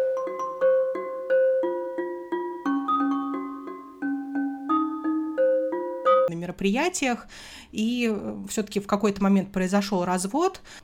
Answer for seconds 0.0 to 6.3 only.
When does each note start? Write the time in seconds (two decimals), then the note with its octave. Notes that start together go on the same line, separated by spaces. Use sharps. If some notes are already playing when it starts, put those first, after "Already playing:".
Already playing: C5
0.17 C6
0.27 F#4
0.39 C6
0.61 C5 C#6
0.95 F#4
1.30 C5
1.63 F4
1.98 F4
2.32 F4
2.65 C#4 C#6
2.88 D#6
3.00 C#4
3.11 C#6
3.34 F#4
3.67 F#4
4.02 C#4
4.35 C#4
4.69 D#4 D#6
5.04 D#4
5.38 C5
5.72 F4
6.05 C5 D#6